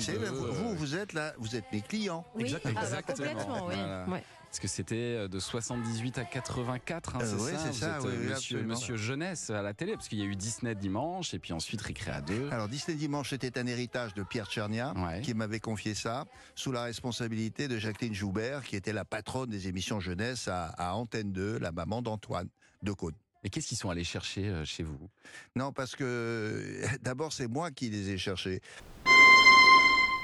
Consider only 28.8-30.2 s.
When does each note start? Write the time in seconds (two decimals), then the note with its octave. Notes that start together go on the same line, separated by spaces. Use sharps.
29.07 C6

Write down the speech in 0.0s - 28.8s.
C'est là, vous, vous, vous êtes là, vous êtes mes clients. Oui, Exactement. ah bah, complètement, oui. Voilà. Ouais. Parce que c'était euh, de 78 à 84, hein, Euh, c'est ouais, ça c'est Vous ça, êtes, oui, euh, monsieur, Jeunesse à la télé, parce qu'il y a eu Disney dimanche et puis ensuite Récré à 2. Alors Disney Dimanche, c'était un héritage de Pierre Tchernia Ouais. qui m'avait confié ça sous la responsabilité de Jacqueline Joubert qui était la patronne des émissions jeunesse à, à Antenne 2, la maman d'Antoine de Cône. Et qu'est-ce qu'ils sont allés chercher euh, chez vous? Non, parce que d'abord c'est moi qui les ai cherchés.